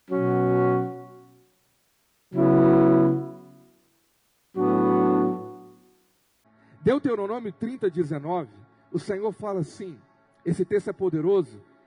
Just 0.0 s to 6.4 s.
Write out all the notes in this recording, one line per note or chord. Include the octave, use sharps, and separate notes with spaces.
B2 F#3 C#4 F#4
C#3 F#3 B3 E4
A2 F#3 B3 D4 F#4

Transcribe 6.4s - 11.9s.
Deuteronômio 30, 19, o Senhor fala assim: esse texto é poderoso.